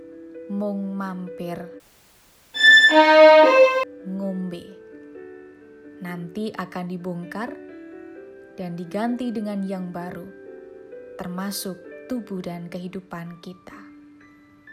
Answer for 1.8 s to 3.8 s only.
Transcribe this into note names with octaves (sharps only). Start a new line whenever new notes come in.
A6
D#4
C5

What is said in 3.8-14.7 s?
ngombe nanti akan dibongkar dan diganti dengan yang baru, termasuk tubuh dan kehidupan kita.